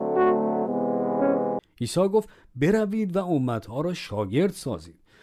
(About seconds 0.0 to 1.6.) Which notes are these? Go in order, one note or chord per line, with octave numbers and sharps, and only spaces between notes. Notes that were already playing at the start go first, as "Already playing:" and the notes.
Already playing: D3 F#3 A3 C4
F#4
C3 E3 G#3 B3
C#4